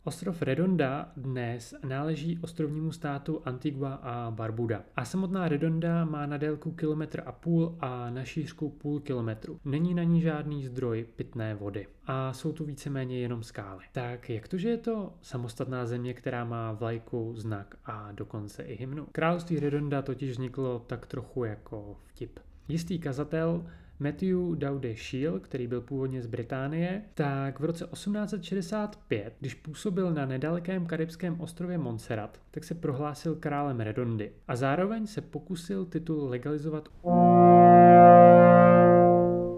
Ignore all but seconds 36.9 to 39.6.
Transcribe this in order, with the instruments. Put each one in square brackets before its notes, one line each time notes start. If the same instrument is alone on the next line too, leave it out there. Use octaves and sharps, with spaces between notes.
[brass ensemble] A#2 F3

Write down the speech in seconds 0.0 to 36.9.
Ostrov Redonda dnes náleží ostrovnímu státu Antigua a Barbuda. A samotná Redonda má na délku kilometr a půl a na šířku půl kilometru. Není na ní žádný zdroj pitné vody. A jsou tu víceméně jenom skály. Tak jak to, že je to samostatná země, která má vlajku, znak a dokonce i hymnu? Království Redonda totiž vzniklo tak trochu jako vtip. Jistý kazatel Matthew Dowdy Shield, který byl původně z Británie, tak v roce 1865, když působil na nedalekém karibském ostrově Montserrat, tak se prohlásil králem Redondy a zároveň se pokusil titul legalizovat